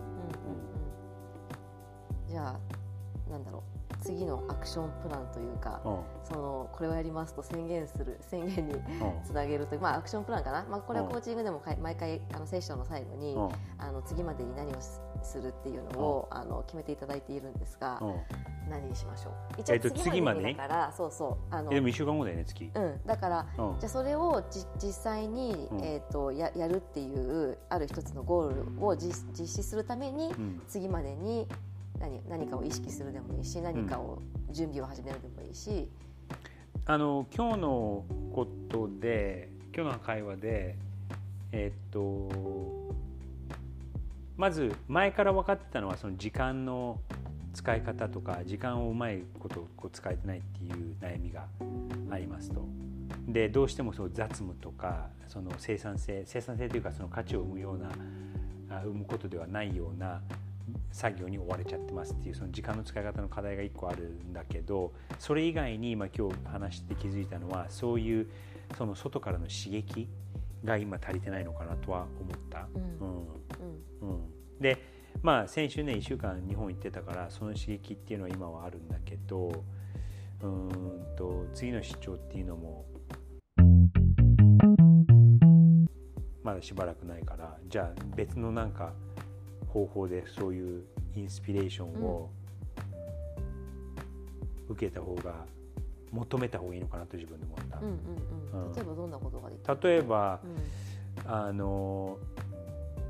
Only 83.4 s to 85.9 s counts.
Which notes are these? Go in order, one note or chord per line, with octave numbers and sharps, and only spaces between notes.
F2
F1
A#1
G#2
G#3
E3
A#2
E3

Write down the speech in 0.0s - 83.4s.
うん、じゃあなんだろう。次のアクションプランというか、そのこれをやりますと宣言する 宣言につなげるという、まあ、アクションプランかな、まあ、これはコーチングでも毎回あのセッションの最後に、あの次までに何をするっていうのを、あの決めていただいているんですが、何にしましょう？一応次までだから、そうそう。あのでも1週間後だよね月、うん、だから、じゃあそれをじ実際に、えー、とややるっていうある一つのゴールを実実施するために、次までに何何かを意識するでもいいし何かを準備を始めるでもいいし、あの今日のことで今日の会話でえっとまず前から分かってたのはその時間の使い方とか時間をうまいことこう使えてないっていう悩みがありますと。でどうしてもそう雑務とかその生産性生産性というかその価値を生むような生むことではないような 作業に追われちゃってますっていうその時間の使い方の課題が1個あるんだけどそれ以外に今今日話して気づいたのはそういう その外からの刺激が今足りてないのかなとは思った。うんうんうん、で まあ先週ね1週間日本行ってたからその刺激っていうのは今はあるんだけど うんと次の出張っていうのも